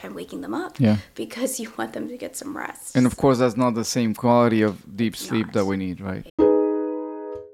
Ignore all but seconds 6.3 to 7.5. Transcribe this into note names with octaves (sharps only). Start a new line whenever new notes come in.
D#4 G#4 B4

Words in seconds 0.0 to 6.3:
time waking them up Yeah. because you want them to get some rest. And of course, that's not the same quality of deep sleep Not. that we need, right?